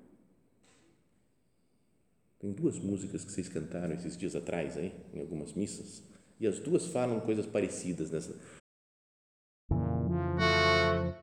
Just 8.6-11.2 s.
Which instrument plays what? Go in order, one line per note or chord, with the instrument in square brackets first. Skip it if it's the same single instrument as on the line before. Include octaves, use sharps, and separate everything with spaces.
[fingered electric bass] F2 C#3 E3 [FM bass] A#2
[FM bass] F3
[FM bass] F3 [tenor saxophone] A3 [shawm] F#4